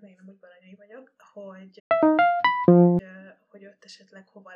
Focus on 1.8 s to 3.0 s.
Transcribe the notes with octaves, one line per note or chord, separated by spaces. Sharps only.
E5
D#4
F5
B5
F3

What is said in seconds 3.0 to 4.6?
uh, hogy ott esetleg hova